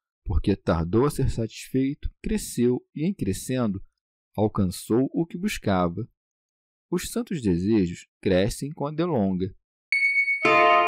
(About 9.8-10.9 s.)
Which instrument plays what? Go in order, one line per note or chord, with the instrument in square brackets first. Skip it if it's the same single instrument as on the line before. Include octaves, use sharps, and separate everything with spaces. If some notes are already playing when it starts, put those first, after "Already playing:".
[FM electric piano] C#7
[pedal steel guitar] F4 [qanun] A4 [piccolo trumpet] D#5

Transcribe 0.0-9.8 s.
porque tardou a ser satisfeito, cresceu e, em crescendo, alcançou o que buscava. Os santos desejos crescem com a delonga.